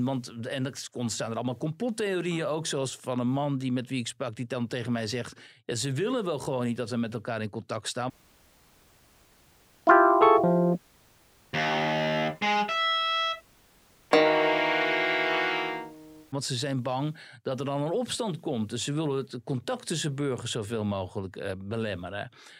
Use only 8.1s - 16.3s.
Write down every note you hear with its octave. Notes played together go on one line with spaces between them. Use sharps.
E4 F4 G4
G#4 A4 C#6
F3
D#2
G#3
E5
D#3 E3 A#3 F#4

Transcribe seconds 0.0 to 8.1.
Want, en er ontstaan er allemaal complottheorieën ook. Zoals van een man die, met wie ik sprak, die dan tegen mij zegt... Ja, ze willen wel gewoon niet dat we met elkaar in contact staan.